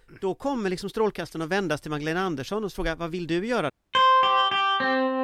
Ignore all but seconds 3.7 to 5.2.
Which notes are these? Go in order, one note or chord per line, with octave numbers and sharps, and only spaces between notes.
C5
G4
G4
C4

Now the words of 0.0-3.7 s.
Då kommer liksom strålkastarna att vändas till Magdalena Andersson och fråga vad vill du göra